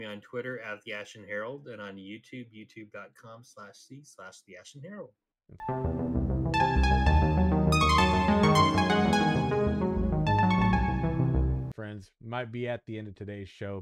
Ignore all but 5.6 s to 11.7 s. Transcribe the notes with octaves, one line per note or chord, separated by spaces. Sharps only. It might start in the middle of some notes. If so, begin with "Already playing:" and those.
Already playing: A5
C3
E2
E2
C2
C2
E3
A5
C3 G#5
C2
G#5
C2
D#2 A5
D#2
F#3
D#3
D#2
D#6
D#2 C#6
C6
F#2 A5
F#2
G#3
D#3 C#6
F#2 C6
F#2 G#5
G#3 F#5
E2
G#5
D#3
C3
G#3
E2
F#3
A1
D#3
G#2 A5
F#3 A5
C#6
A1 A5
C2 G#5
C2
E3
C3
C2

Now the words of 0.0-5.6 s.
me on Twitter at the Ashen Herald and on YouTube, youtube.com slash C slash the Ashen Herald. And